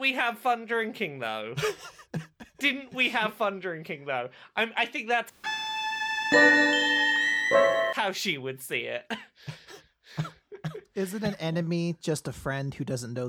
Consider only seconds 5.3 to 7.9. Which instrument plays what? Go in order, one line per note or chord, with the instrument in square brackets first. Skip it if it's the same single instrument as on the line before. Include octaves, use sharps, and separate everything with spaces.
[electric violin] A5
[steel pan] D4 B4 D5 [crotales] A6 A#6
[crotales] G7
[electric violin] B6
[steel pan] C5 C#5 E5